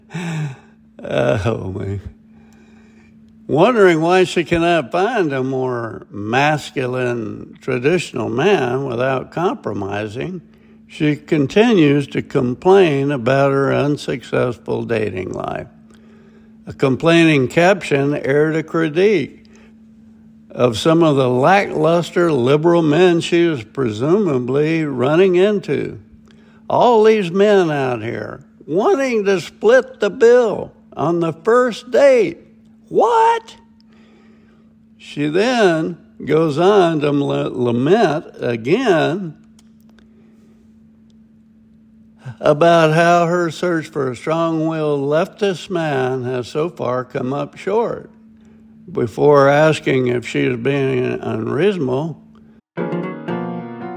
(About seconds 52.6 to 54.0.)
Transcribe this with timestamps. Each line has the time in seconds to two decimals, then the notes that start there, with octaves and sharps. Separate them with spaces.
52.77 D#3 F3 A#3 C#4 G#4 B4
52.92 F3
53.03 F#3
53.28 B2 F3 A#3 F4 B4
53.80 F#3 B3 F4